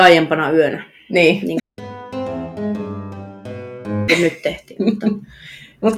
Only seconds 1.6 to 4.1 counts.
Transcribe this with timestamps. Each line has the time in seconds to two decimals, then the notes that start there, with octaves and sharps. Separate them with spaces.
1.78 B3
2.12 C4
2.26 E2
2.57 G#3
2.75 G2
3.12 G3
3.45 B2
3.85 G#2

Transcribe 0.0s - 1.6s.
aiempana yönä, Niin. niin